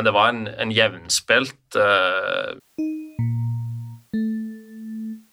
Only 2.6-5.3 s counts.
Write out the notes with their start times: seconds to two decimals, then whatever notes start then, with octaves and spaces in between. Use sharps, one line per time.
2.78 D#4
3.19 A#2
4.14 A3